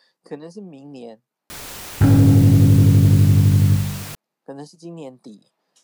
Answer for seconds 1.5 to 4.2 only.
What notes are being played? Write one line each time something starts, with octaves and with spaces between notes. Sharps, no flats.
G1 A2 C#4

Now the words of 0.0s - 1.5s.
可能是明年，